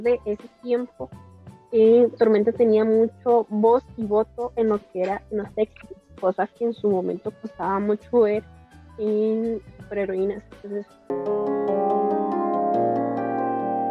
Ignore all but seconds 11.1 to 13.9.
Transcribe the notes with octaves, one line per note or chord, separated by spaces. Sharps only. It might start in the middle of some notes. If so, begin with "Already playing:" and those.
Already playing: C#3 F3 C#4
G#3
C#4
G3
G#3
D#4
F4
F3
A#2
C#4
G4
C5
G3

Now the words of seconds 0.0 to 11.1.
de ese tiempo, eh, Tormenta tenía mucho voz y voto en lo que era en los textos, cosas que en su momento costaba mucho ver en superheroínas. Entonces